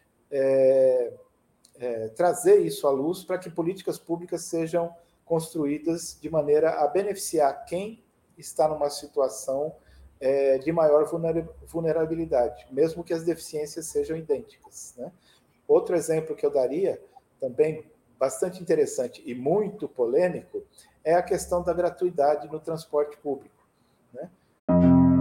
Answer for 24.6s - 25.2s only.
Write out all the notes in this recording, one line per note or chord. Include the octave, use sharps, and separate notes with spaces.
F2 D#5
C3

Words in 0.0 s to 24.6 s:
é, é, trazer isso à luz para que políticas públicas sejam construídas de maneira a beneficiar quem está numa situação é, de maior vulnerabilidade, mesmo que as deficiências sejam idênticas. Né? Outro exemplo que eu daria, também bastante interessante e muito polêmico, é a questão da gratuidade no transporte público. Né?